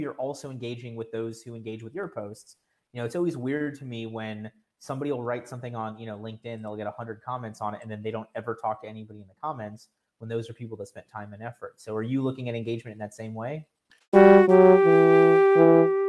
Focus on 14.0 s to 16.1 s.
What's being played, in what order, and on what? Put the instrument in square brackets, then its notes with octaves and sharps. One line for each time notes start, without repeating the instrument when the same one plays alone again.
[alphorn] G3 [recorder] F#4
[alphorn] F#3 [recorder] G4
[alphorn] E3
E3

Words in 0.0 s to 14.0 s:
you're also engaging with those who engage with your posts. You know, it's always weird to me when somebody will write something on, you know, LinkedIn, they'll get 100 comments on it, and then they don't ever talk to anybody in the comments when those are people that spent time and effort. So, are you looking at engagement in that same way?